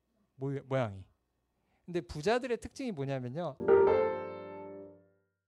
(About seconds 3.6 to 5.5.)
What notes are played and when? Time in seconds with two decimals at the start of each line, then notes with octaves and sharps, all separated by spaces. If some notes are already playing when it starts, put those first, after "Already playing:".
Already playing: G2 F3 A#3
3.68 G4 A#4
3.87 A4 C5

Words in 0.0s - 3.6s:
모, 모양이. 근데 부자들의 특징이 뭐냐면요.